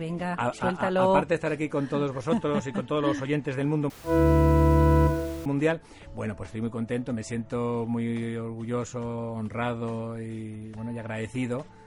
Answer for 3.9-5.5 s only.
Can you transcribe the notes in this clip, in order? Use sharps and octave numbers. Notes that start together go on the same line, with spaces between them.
D2 E4 B4